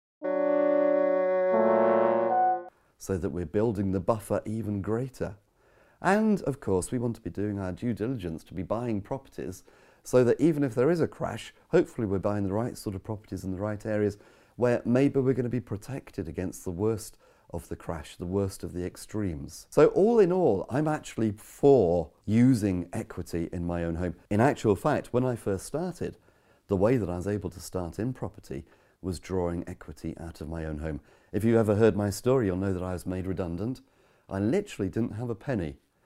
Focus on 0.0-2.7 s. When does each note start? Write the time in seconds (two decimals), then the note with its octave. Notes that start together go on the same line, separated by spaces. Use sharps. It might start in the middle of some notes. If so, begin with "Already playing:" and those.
0.24 F#3 D4
1.53 A#2 A3
2.30 F3 F#5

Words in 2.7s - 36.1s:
so that we're building the buffer even greater. And of course, we want to be doing our due diligence to be buying properties so that even if there is a crash, hopefully we're buying the right sort of properties in the right areas where maybe we're going to be protected against the worst of the crash, the worst of the extremes. So, all in all, I'm actually for using equity in my own home. In actual fact, when I first started, the way that I was able to start in property was drawing equity out of my own home. If you ever heard my story, you'll know that I was made redundant. I literally didn't have a penny.